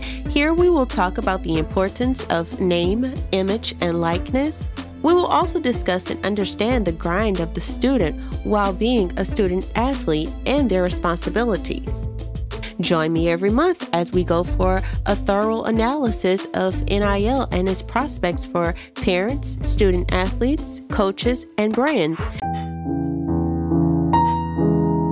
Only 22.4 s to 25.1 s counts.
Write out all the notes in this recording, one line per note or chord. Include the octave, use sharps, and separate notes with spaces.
E2 G5
C#3 E3
E2
C#3 E3
E2 A#5
C#3 E3 G#3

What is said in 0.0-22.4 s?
Here we will talk about the importance of name, image, and likeness. We will also discuss and understand the grind of the student while being a student athlete and their responsibilities. Join me every month as we go for a thorough analysis of NIL and its prospects for parents, student athletes, coaches, and brands,